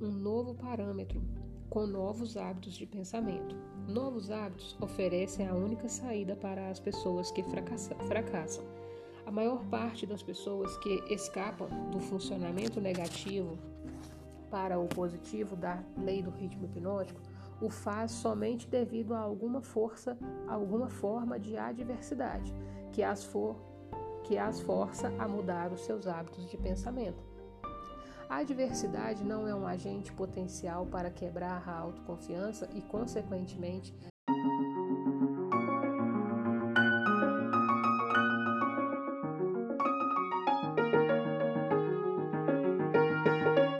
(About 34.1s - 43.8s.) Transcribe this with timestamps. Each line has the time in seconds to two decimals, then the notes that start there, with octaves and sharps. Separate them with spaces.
34.28 C#3 A#5
34.43 C#3
34.58 C#3
34.75 F#3
34.90 C#3
35.06 C#3
35.21 C#3
35.37 F#3
35.52 A#2 C#6
35.68 C#4
35.83 C#4
35.98 A#2
36.14 G#3
36.29 A#2
36.45 A#2
36.60 A#2
36.75 A#2 F#6
36.91 A#2
37.06 G#3 D#6
37.22 C#4
37.37 A#2
37.53 A#2 D#6
37.68 A#2 C#6
37.84 A#2 D#6
37.99 A#3 C#6
38.10 D#6
38.15 A#2 F#6
38.30 A#2 D#6
38.45 A#2 D#6
38.61 C#4 C#6
38.77 C#4
38.92 C#4
39.07 C#4
39.23 D#3
39.39 F#3
39.54 A#3
39.70 C#4
39.80 C#6
39.85 C#4 D#6
40.00 C#4 D#6
40.11 D#6
40.16 F#3 C#6
40.31 F#3 A#5
40.47 C#4 G#5
40.63 D#3
40.77 A#3 A#4
40.93 D#3 A#4
41.09 A#3 C#5
41.25 D#3
41.40 A#3 C#5
41.55 D#3
41.71 D#3 G#4
41.86 F#3
42.02 F#3
42.17 D#3
42.33 D#3
42.48 C#4
42.63 F#3
42.79 D#3
42.94 D#3 A#4
43.10 D#3
43.25 D#3 A#4
43.41 D#3 A#4
43.56 C#4 C#5